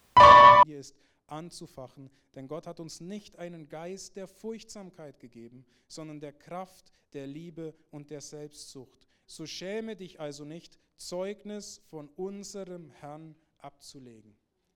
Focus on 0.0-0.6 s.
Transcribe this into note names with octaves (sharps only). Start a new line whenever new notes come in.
D5 B5 C#6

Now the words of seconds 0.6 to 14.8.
dir ist, anzufachen. Denn Gott hat uns nicht einen Geist der Furchtsamkeit gegeben, sondern der Kraft, der Liebe und der Selbstsucht. So schäme dich also nicht, Zeugnis von unserem Herrn abzulegen.